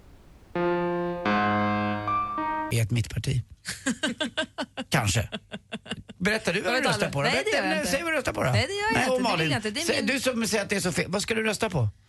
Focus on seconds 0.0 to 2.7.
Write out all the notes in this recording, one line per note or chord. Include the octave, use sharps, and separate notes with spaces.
F3
G#2
D6
D#4